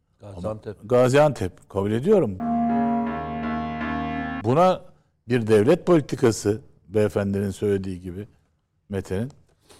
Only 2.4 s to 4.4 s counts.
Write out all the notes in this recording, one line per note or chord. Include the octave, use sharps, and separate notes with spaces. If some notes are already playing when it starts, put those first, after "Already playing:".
Already playing: D#2 G#3 A#3
C#3
D#2
D#2
D#2 C#4
C#4
C4